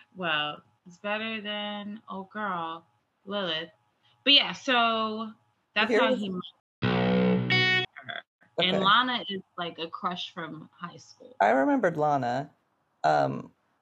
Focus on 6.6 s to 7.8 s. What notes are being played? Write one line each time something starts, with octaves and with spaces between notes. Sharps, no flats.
B1
F#4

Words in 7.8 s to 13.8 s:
her. Okay. And Lana is like a crush from high school. I remembered Lana. Um,